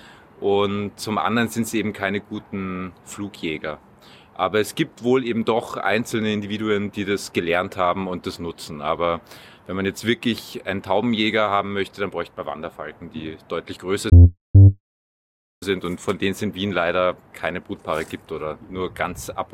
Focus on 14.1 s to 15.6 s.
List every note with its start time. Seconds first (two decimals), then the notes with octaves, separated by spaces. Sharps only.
14.12 F2
14.55 G2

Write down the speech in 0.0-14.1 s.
Und zum anderen sind sie eben keine guten Flugjäger. Aber es gibt wohl eben doch einzelne Individuen, die das gelernt haben und das nutzen. Aber wenn man jetzt wirklich einen Taubenjäger haben möchte, dann bräuchte man Wanderfalken, die deutlich größer